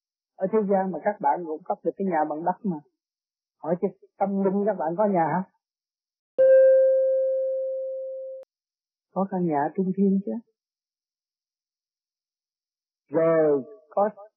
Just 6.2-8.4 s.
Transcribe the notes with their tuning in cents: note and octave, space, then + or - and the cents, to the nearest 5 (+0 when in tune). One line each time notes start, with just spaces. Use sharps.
C5 +15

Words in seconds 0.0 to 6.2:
ở thế gian mà các bạn cũng cấp được cái nhà bằng đất mà. Hỏi chứ, tâm linh các bạn có nhà hả?